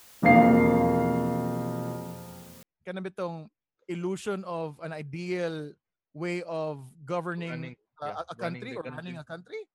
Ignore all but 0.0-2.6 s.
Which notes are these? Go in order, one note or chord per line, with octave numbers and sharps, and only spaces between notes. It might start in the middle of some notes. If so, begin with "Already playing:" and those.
E1 F2 A#3 C4 F5 C7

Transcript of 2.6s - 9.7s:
kana bitong illusion of an ideal way of governing Running- a- yeah, a, a country running or running a country.